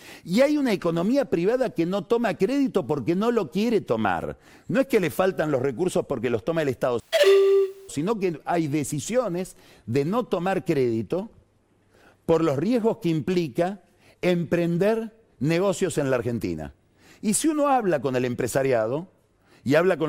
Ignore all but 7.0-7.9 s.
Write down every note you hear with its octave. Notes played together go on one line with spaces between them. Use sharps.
E5
D5
G4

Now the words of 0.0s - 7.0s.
Y hay una economía privada que no toma crédito porque no lo quiere tomar. No es que le faltan los recursos porque los toma el Estado,